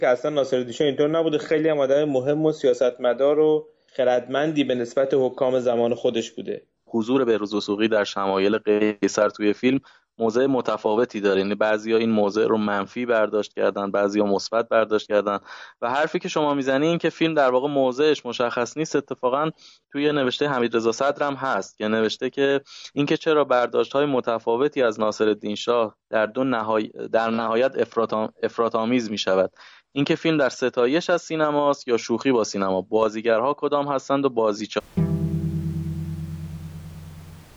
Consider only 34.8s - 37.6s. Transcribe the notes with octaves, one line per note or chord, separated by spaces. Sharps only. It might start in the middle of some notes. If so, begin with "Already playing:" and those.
F2 D#3 E3 G3